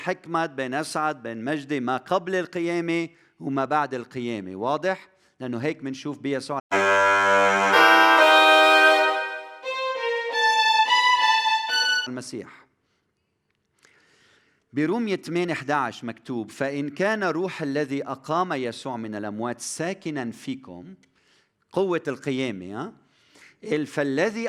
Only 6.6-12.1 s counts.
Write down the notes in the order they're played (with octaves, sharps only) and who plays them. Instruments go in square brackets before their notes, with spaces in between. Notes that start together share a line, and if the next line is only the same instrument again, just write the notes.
[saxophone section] G2
D4 E4 G4 A#4 C5
D#4 G4 B4 C5 D#5
[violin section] C5
A#4
A5
B5
A5
F#6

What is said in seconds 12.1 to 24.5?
المسيح. برومية 8 11 مكتوب فإن كان روح الذي أقام يسوع من الأموات ساكنا فيكم قوة القيامة فالذي